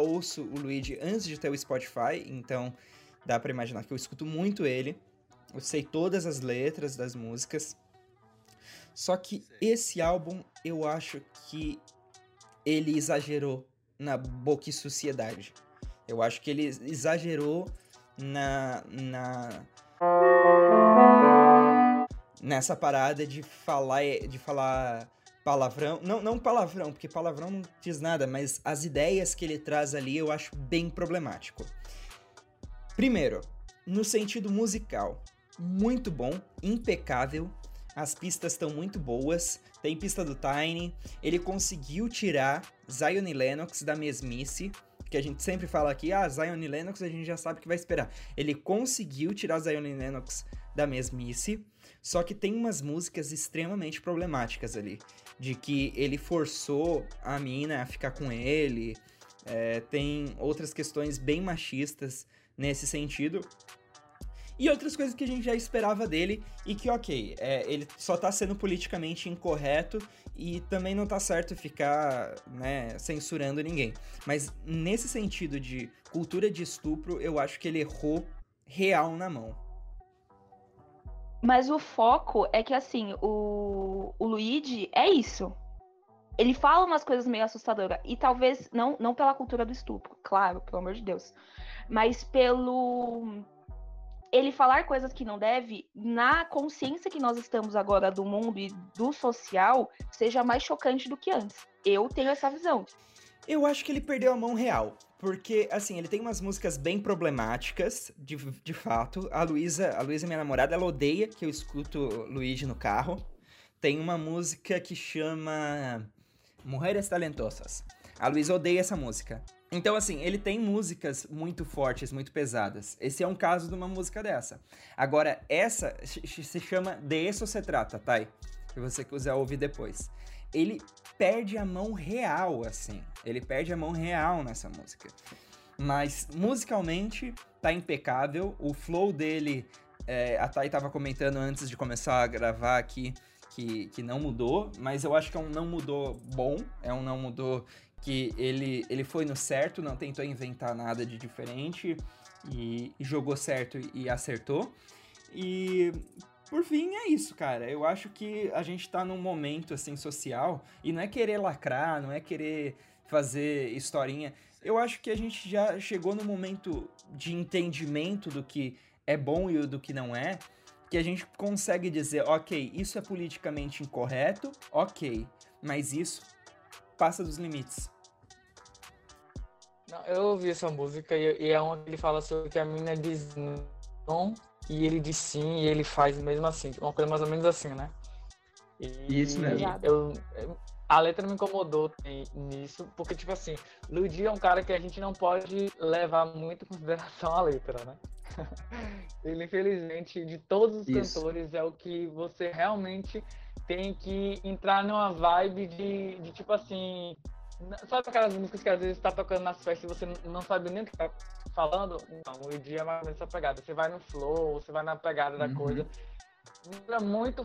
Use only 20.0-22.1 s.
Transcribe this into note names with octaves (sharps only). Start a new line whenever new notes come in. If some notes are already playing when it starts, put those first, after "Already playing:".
Already playing: F3
F#4
F3
A3
B3
D3
B3